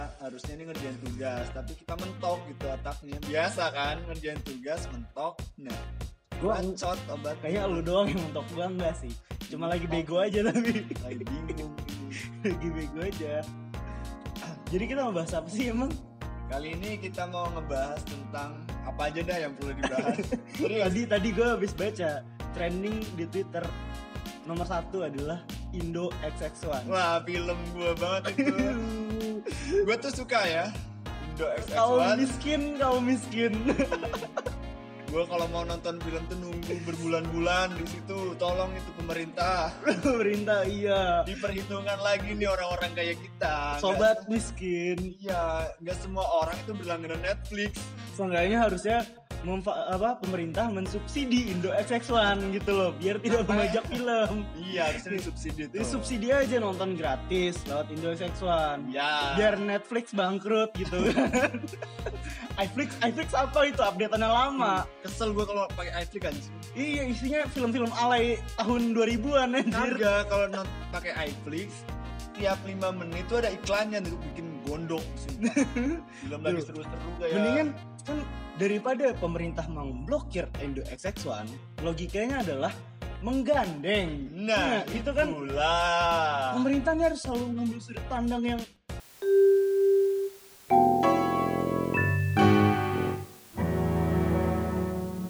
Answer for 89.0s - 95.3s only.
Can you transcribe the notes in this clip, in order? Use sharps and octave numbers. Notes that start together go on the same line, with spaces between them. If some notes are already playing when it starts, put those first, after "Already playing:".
G4
F1 B3 F#4 F5 G5 A5
E4 C#5
G2 D3 A6 E7
C2 G#2 F#4 G5
F1
E2 A2 F#3